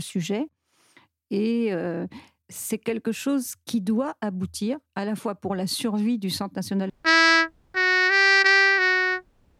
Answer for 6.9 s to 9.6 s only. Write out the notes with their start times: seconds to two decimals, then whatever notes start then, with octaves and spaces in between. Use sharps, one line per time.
7.06 E4
7.75 F#4
8.10 G4
8.44 G4
8.79 F#4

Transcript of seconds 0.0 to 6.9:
sujet. Et c'est quelque chose qui doit aboutir, à la fois pour la survie du Centre national